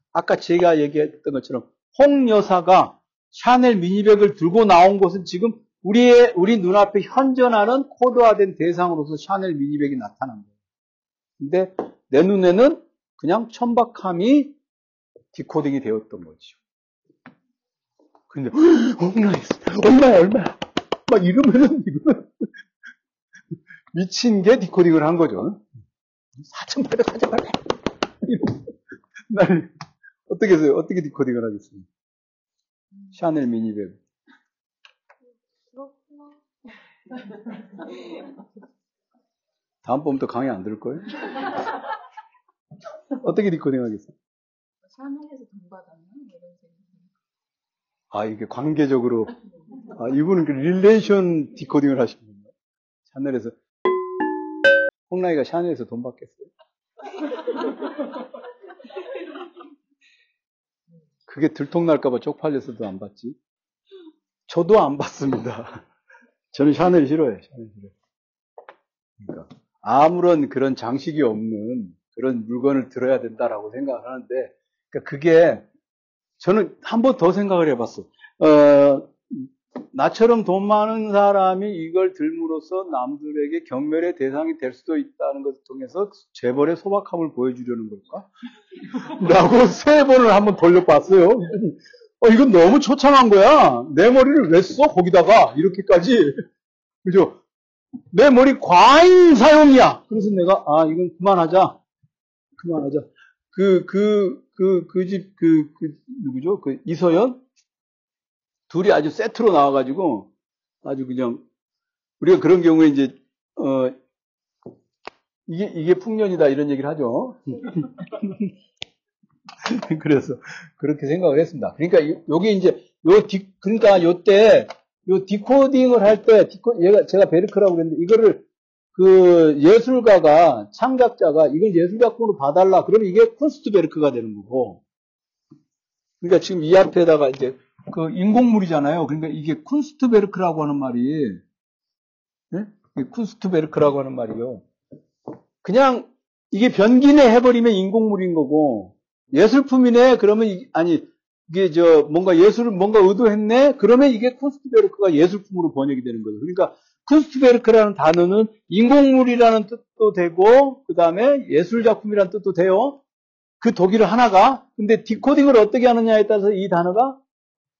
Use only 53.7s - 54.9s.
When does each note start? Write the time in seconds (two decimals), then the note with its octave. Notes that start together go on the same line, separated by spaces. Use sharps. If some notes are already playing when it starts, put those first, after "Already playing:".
53.85 F#4
54.20 D#4
54.64 C#5